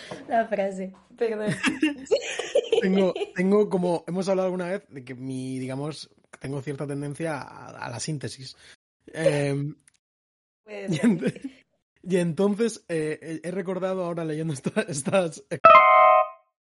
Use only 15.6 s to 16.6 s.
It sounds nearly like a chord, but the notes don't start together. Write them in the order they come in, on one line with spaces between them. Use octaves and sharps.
E5 D#5 C6 F#5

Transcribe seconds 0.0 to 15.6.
la frase. Perdón. tengo, tengo como. Hemos hablado alguna vez de que mi, digamos, tengo cierta tendencia a, la síntesis. Eh, y entonces eh, he recordado ahora leyendo estas